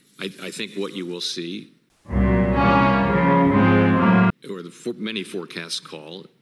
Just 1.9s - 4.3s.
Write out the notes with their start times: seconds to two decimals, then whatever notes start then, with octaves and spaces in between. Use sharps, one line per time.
2.08 C2 A#2 F#3
2.55 C3 E3 G3 A#3 C#4
3.02 C#2 C#3 F3
3.51 G#2 F3 G#3 C4
3.98 A2 F#3 A#3